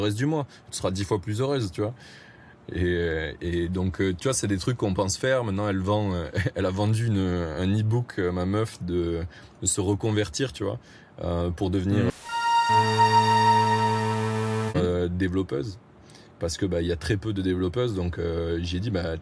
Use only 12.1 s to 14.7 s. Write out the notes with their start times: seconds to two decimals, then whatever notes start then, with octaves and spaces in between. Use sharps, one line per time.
12.29 A#5 F6
12.69 A2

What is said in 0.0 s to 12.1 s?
reste du mois. Tu seras dix fois plus heureuse, tu vois. Et, euh, et donc euh, tu vois, c'est des trucs qu'on pense faire. Maintenant, elle vend, euh, elle a vendu une, un e-book, euh, ma meuf, de, de se reconvertir, tu vois, euh, pour devenir Mhm.